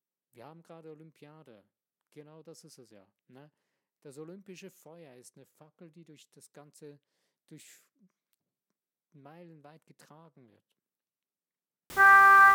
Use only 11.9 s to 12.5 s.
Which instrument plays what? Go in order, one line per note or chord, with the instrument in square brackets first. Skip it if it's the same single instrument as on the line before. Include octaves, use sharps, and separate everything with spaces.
[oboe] G4